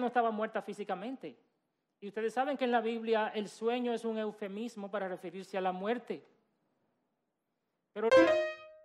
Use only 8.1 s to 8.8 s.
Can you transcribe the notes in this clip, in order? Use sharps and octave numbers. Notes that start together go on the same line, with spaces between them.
C5
E4
F4
D#5